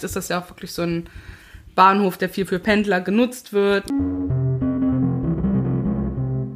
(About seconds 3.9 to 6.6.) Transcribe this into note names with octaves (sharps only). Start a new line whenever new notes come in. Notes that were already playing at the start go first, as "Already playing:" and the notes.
Already playing: C#4
F2
C3
F2 C4
C4
C3
F3
C2 E3
F3
G3
C3
F3
C2 G#3
C3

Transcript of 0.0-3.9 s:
ist das ja auch wirklich so ein Bahnhof, der viel für Pendler genutzt wird,